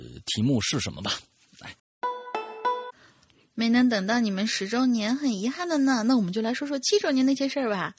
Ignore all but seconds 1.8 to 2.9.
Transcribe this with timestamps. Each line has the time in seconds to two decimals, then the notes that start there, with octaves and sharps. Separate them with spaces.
2.03 B4
2.35 A4
2.65 B4